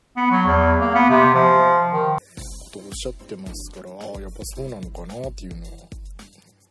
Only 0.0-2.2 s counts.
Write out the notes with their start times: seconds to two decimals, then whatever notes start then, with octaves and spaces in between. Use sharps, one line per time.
0.17 B3
0.31 F#3
0.46 E2
0.80 A#3
0.95 B3
1.10 C3
1.34 F3
1.93 D#3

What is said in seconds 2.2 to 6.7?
とをおっしゃってますからああやっぱそうなのかなっていうのは